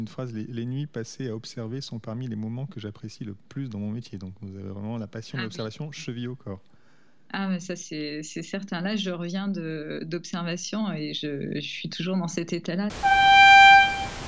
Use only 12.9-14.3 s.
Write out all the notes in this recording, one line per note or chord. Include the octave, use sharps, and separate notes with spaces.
G5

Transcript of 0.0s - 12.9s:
une phrase les, nuits passées à observer sont parmi les moments que j'apprécie le plus dans mon métier. Donc vous avez vraiment la passion de ah l'observation cheville au corps. Ah, mais ça, c'est certain. Là, je reviens d'observation et je, je, suis toujours dans cet état-là.